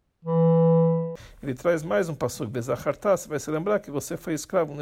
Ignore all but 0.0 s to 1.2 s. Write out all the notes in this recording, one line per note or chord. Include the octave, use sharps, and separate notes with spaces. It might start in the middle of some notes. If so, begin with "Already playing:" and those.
E3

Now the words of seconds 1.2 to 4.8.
Ele traz mais um passuco Bezachartá, você vai se lembrar que você foi escravo no